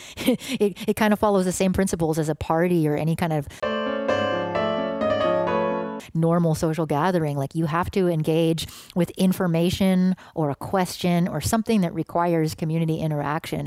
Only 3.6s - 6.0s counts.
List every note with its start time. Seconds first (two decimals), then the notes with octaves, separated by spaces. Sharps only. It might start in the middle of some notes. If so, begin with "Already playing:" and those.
3.62 A3 C5 D5
3.86 C#4
4.08 G#2 C5 D5
4.32 F3
4.55 A3 D5 E5
4.78 C#4
5.01 G#2 D#5
5.10 D5
5.20 F3 C#5 D#5
5.47 A3 B4 C#5
5.70 C#4